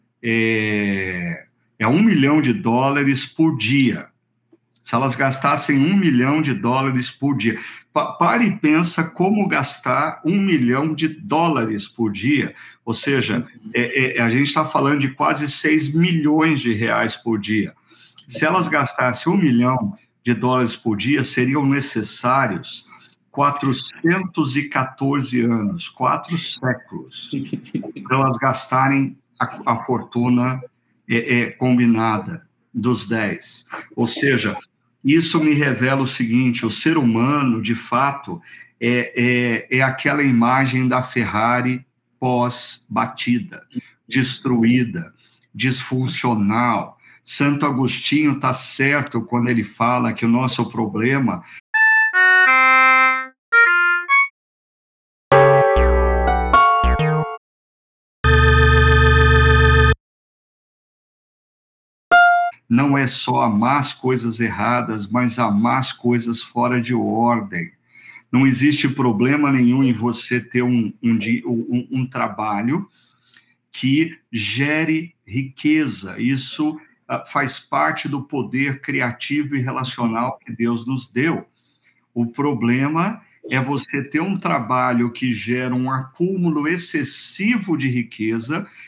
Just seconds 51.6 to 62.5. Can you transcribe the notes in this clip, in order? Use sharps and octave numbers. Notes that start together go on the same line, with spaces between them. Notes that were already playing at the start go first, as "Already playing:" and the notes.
A5
F#4
C4
A#4
F4
C#6
C#3 G4 A4 B4 C#5
B1
F#5
F5 C#6
B1
D#3
D2 B2 A4 D#6 G6 A6
F5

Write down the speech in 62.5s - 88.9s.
não é só amar as coisas erradas, mas amar as coisas fora de ordem. Não existe problema nenhum em você ter um, um, um, um trabalho que gere riqueza. Isso uh, faz parte do poder criativo e relacional que Deus nos deu. O problema é você ter um trabalho que gera um acúmulo excessivo de riqueza